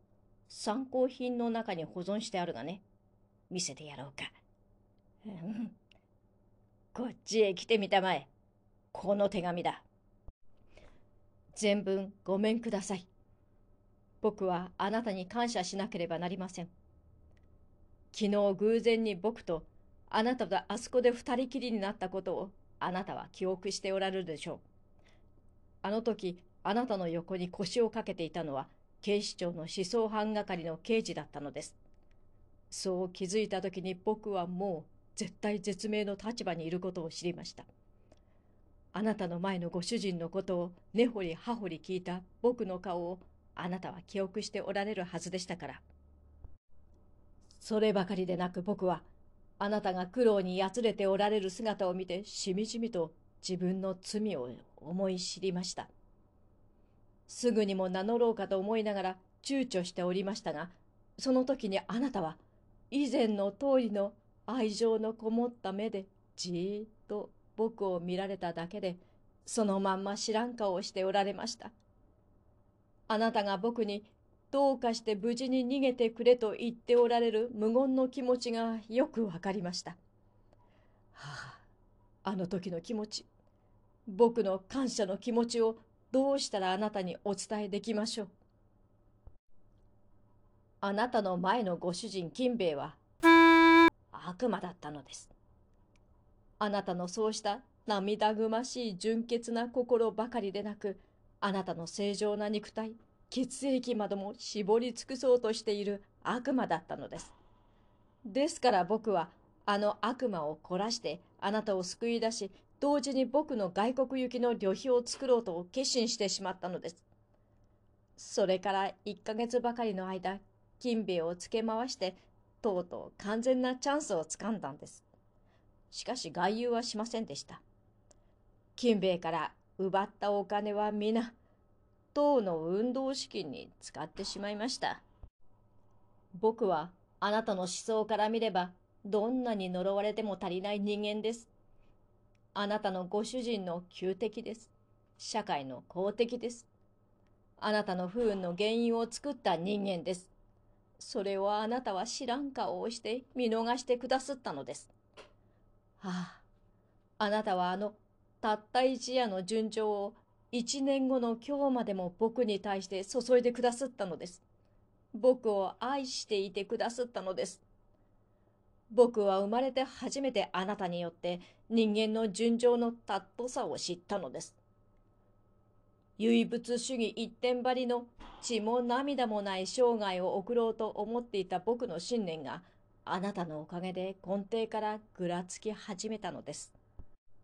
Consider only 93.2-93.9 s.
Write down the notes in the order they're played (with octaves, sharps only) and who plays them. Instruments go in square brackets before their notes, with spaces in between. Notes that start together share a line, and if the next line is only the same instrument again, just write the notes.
[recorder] E4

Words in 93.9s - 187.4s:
悪魔だったのです。あなたのそうした涙ぐましい純潔な心ばかりでなく、あなたの正常な肉体、血液までも絞り尽くそうとしている悪魔だったのです。ですから僕はあの悪魔を凝らしてあなたを救い出し、同時に僕の外国行きの旅費を作ろうと決心してしまったのです。それから1ヶ月ばかりの間、金兵衛をつけ回して、とうとう完全なチャンスをつかんだんです。しかし外遊はしませんでした。金兵衛から奪ったお金は皆、党の運動資金に使ってしまいました。僕はあなたの思想から見れば、どんなに呪われても足りない人間です。あなたのご主人の旧敵です。社会の公敵です。あなたの不運の原因を作った人間です。それをあなたは知らん顔をして見逃してくださったのです。はあ、あなたはあのたった一夜の純情を一年後の今日までも僕に対して注いでくださったのです。僕を愛していてくださったのです。僕は生まれて初めてあなたによって人間の純情の尊さを知ったのです。唯物主義一点張りの血も涙もない生涯を送ろうと思っていた僕の信念があなたのおかげで根底からぐらつき始めたのです。